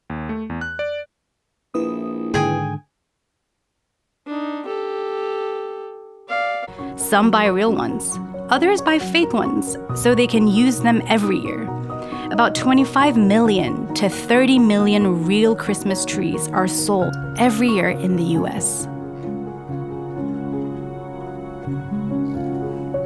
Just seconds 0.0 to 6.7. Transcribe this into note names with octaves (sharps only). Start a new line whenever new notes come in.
D#2
A3
E2
F#6
D5
A#1 E4 B4 D#6
G#2 D3 D#3 G#4 G5 G#5
D4 D#4
G4 A4
D5 F5